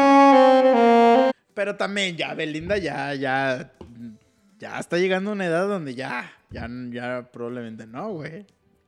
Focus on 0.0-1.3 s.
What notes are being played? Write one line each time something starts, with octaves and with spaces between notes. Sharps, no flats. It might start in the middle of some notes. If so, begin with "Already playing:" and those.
Already playing: C#4
C4
C4
A#3
C4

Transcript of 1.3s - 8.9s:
Pero también ya Belinda ya, ya, ya está llegando a una edad donde ya, ya, ya probablemente no, güey.